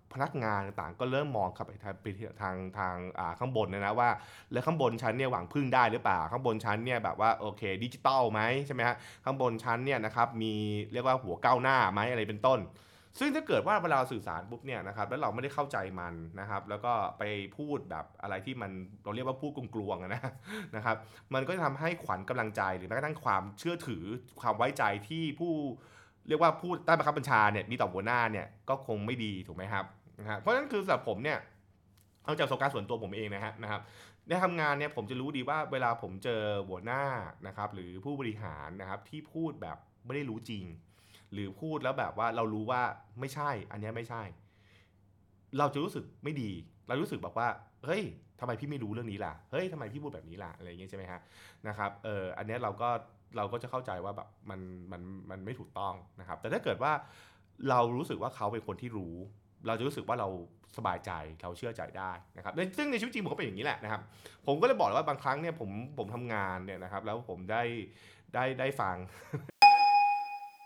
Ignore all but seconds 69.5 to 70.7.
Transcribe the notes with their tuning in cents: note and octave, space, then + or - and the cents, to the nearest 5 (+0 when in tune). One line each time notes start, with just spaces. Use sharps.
G#5 -30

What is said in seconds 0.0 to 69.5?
พนักงานต่างก็เริ่มมองขับไปทางไปทางทางข้างบนนะนะว่าแล้วข้างบนชั้นเนี่ยหวังพึ่งได้หรือเปล่า ข้างบนชั้นเนี่ยแบบว่าโอเคดิจิตอลไหมใช่ไหมฮะข้างบนชั้นเนี่ยนะครับมีเรียกว่าหัวก้าวหน้าไหมอะไรเป็นต้นซึ่งถ้าเกิดว่าเวลาสื่อสารปุ๊บเนี่ยนะครับแล้วเราไม่ได้เข้าใจมันนะครับ แล้วก็ไปพูดแบบอะไรที่มันเราเรียกว่าพูดกลวงๆนะนะครับมันก็จะทำให้ขวัญกำลังใจหรือแม้กระทั่งความเชื่อถือความไว้ใจที่ผู้เรียกว่าผู้ใต้บังคับบัญชาเนี่ยมีต่อหัวหน้าเนี่ยก็คงไม่ดีถูกไหมครับนะฮะเพราะฉะนั้นคือสำหรับผมเนี่ยเอาจากประสบการณ์ส่วนตัวผมเองนะฮะนะครับในทำงานเนี่ยผมจะรู้ดีว่าเวลาผมเจอหัวหน้านะครับหรือผู้บริหารนะครับที่พูดแบบไม่ได้รู้จริงหรือพูดแล้วแบบว่าเรารู้ว่าไม่ใช่ อันนี้ไม่ใช่เราจะรู้สึกไม่ดีเรารู้สึกแบบว่าเฮ้ยทำไมพี่ไม่รู้เรื่องนี้ล่ะ เฮ้ยทำไมพี่พูดแบบนี้ล่ะ อะไรอย่างเงี้ยใช่ไหมฮะนะครับ เอออันนี้เราก็เราก็จะเข้าใจว่าแบบมันมันมันไม่ถูกต้องนะครับ แต่ถ้าเกิดว่าเรารู้สึกว่าเขาเป็นคนที่รู้เราจะรู้สึกว่าเราสบายใจเราเชื่อใจได้นะครับซึ่งในชีวิตจริงผมก็เป็นอย่างนี้แหละนะครับผมก็เลยบอกเลยว่าบางครั้งเนี่ยผมผมทำงานเนี่ยนะครับ แล้วผมได้ได้ได้ฟัง